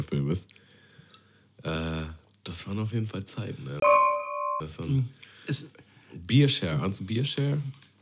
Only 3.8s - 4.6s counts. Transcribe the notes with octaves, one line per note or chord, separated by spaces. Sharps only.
D5 C6 C#6